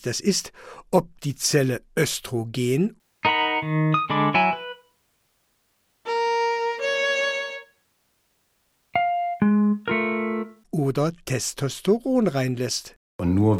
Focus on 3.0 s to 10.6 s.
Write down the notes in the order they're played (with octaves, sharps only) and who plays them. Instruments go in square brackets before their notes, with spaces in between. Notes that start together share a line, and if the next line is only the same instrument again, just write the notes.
[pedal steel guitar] D#4 A#4 F#5 A#5 B5
D#3
D#6
D3 G#3 D4 B5 D6
F#3 E4 G#5
B4
[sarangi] A#4
C#5
[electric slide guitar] F5
G#3
A3 F4 A#4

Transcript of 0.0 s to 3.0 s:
das ist, ob die Zelle Östrogen